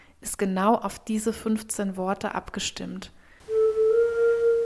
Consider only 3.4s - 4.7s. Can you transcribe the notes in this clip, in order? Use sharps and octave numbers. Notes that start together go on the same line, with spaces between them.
A4
A4
A#4